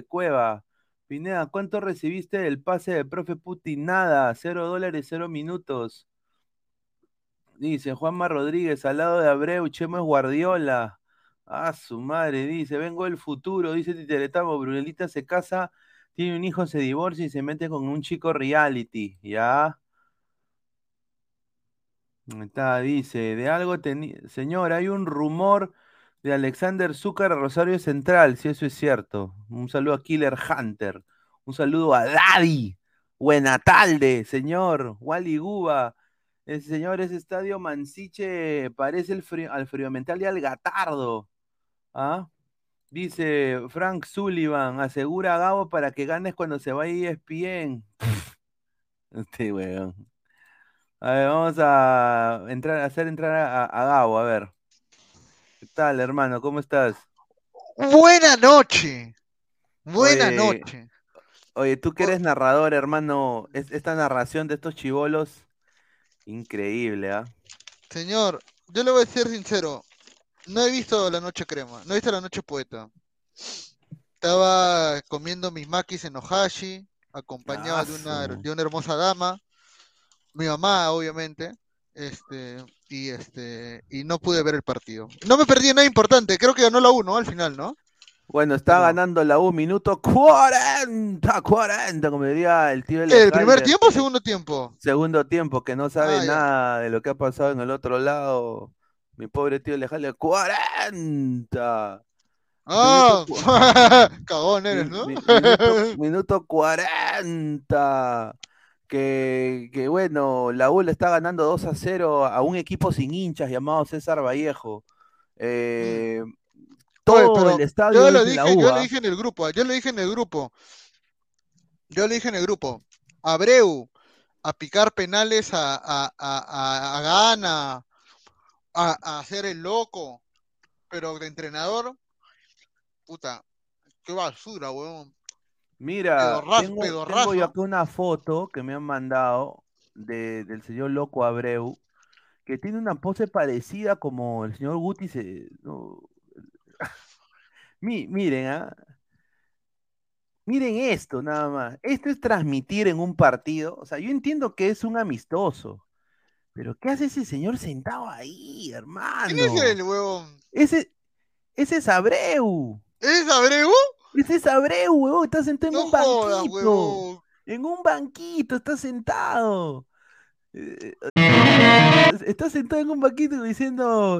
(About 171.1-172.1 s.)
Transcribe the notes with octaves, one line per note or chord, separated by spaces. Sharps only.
E3
B2 A#3
C#4 E4
A#3
D#3
D#4 E4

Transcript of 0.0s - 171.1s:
Cueva. Pineda, ¿cuánto recibiste del pase del profe Putin? Nada, cero dólares, cero minutos. Dice Juanma Rodríguez, al lado de Abreu, Chemo es Guardiola. Ah, su madre, dice, vengo del futuro, dice Titeretamo, Brunelita se casa, tiene un hijo, se divorcia y se mete con un chico reality, ¿ya? Está, dice, de algo tenía, señor, hay un rumor de Alexander Zúcar a Rosario Central, si eso es cierto. Un saludo a Killer Hunter, un saludo a Daddy, buena tarde, señor, Wally Guba. Ese señor, ese estadio Mansiche parece el frío, al frío mental de Algatardo. ¿Ah? Dice Frank Sullivan, asegura a Gabo para que ganes cuando se vaya ESPN. Este weón. A ver, vamos a entrar, a hacer entrar a, a Gabo, a ver. ¿Qué tal, hermano? ¿Cómo estás? Buena noche. Buena Oye, noche. Oye, tú que eres narrador, hermano, es- esta narración de estos chivolos, increíble, ¿ah? Señor, yo le voy a ser sincero. No he visto La Noche Crema. No he visto La Noche Poeta. Estaba comiendo mis makis en Ohashi, acompañado de una, de una hermosa dama. Mi mamá, obviamente. Este, y este, y no pude ver el partido. No me perdí nada importante. Creo que ganó la 1 al final, ¿no? Bueno, está ganando la U, minuto 40, 40, como diría el tío ¿El primer tiempo o segundo tiempo? Segundo tiempo, que no sabe Ah, nada de lo que ha pasado en el otro lado. Mi pobre tío Alejandro, 40. Ah, cagón eres, ¿no? Mi- minuto, minuto 40. Que, que bueno, la U le está ganando 2 a 0 a un equipo sin hinchas llamado César Vallejo. Eh, Oye, todo pero el estadio yo lo dice la dije, U, yo ¿ah? lo dije en el grupo, yo lo dije en el grupo. Yo le dije en el grupo. Abreu, a picar penales a, a, a, a, a Gana, a, a hacer el loco, pero de entrenador, puta, qué basura, weón. Mira, Pedorrazo, tengo, pedorrazo. tengo yo acá una foto que me han mandado de- del señor Loco Abreu, que tiene una pose parecida como el señor Guti. Se, no. Mi- miren, ah, Miren esto nada más. Esto es transmitir en un partido. O sea, yo entiendo que es un amistoso, pero ¿qué hace ese señor sentado ahí, hermano? ¿Quién es el huevón? Ese, Ese es Abreu. ¿Es Abreu? Ese es Abreu, huevón. Está sentado en un jodas, banquito. huevón. En un banquito, está sentado. Eh,